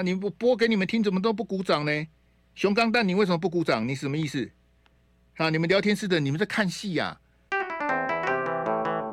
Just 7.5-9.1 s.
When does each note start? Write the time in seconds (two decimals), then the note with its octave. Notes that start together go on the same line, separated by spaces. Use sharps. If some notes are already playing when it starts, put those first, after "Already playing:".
7.52 G4
7.60 F#4
7.70 E4
7.80 D4
7.89 E2 C4
8.09 E2 E4
8.23 F#4
8.27 C3 G4
8.46 E3
8.66 A2
8.85 E3